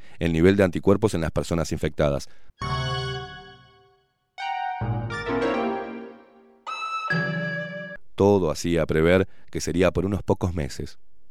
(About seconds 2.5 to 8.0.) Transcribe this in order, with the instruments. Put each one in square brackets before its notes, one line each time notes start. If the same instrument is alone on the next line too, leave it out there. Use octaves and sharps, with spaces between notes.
[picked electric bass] D1 [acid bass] C3 [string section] F#5 F#6 G#6 [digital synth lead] C#6
[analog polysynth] F#5 G5 A#5
G#1 A#2 G#3
A#4 D6 A6
B3 C#4 F4 A4 A#4 E5
D#4 E4 A#4 C5 C#5 F5
A#3 G4 G5
[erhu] E6
[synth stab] C#3 E3 F#3 [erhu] D5 [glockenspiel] G#6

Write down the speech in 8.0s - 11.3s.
Todo hacía prever que sería por unos pocos meses.